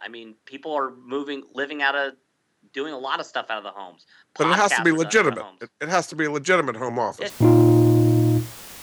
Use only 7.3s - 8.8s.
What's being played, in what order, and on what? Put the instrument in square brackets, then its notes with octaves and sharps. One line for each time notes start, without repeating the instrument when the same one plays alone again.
[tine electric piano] A#2 D#4 F4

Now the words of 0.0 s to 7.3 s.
I mean, people are moving, living out of doing a lot of stuff out of the homes. But it has to be legitimate. It, it, has to be a legitimate home office.